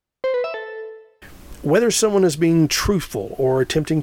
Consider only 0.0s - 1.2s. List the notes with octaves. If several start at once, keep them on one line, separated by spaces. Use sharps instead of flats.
C5
B4
E5
A4